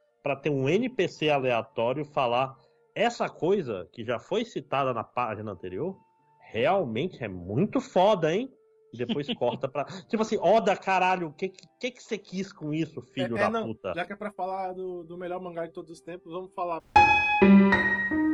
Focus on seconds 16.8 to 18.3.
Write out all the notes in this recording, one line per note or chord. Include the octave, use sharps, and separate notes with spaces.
G#5
G3
A#6
D#4